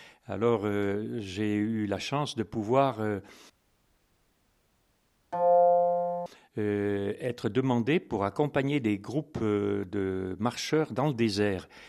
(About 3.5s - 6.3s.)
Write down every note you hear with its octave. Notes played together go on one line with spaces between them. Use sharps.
F3